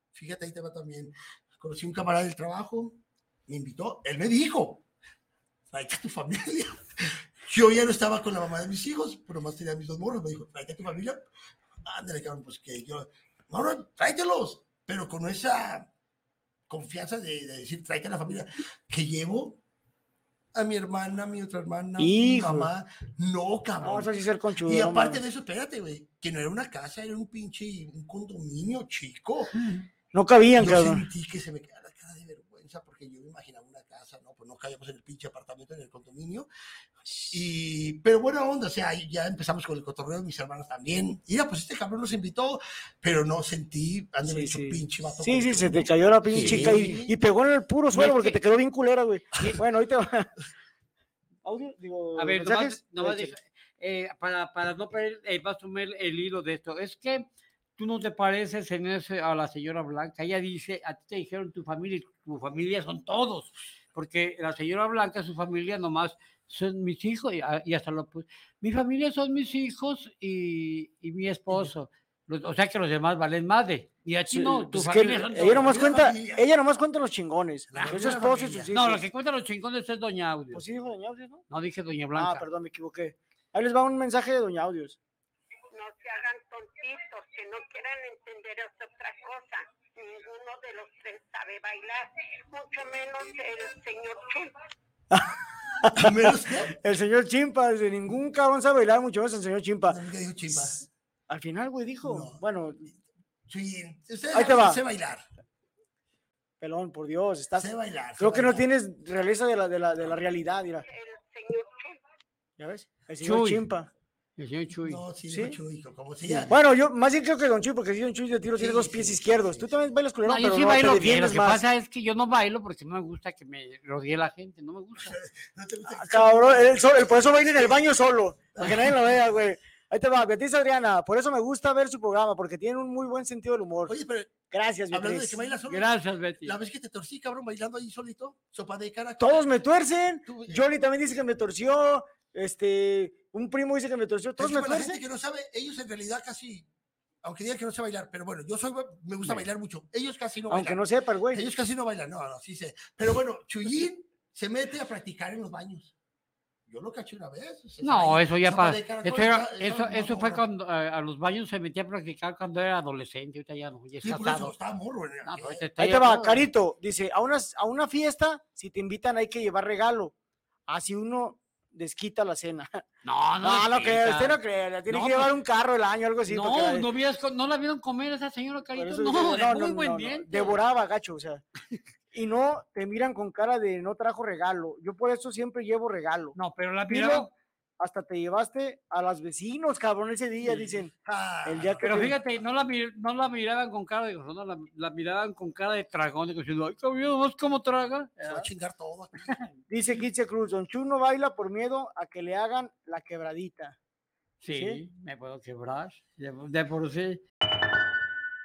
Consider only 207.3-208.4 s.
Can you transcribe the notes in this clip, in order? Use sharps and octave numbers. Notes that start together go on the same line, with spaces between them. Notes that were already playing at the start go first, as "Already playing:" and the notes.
F#7
F#7
A6
F#6